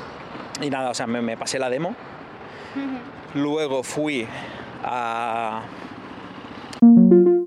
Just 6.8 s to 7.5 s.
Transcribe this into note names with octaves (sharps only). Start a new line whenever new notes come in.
A#3
F#3
F4
F4